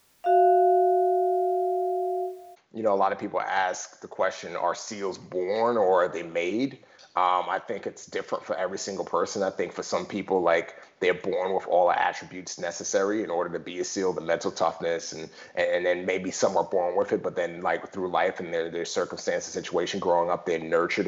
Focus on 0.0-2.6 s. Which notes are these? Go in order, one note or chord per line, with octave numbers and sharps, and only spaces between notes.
F#4 E5 F5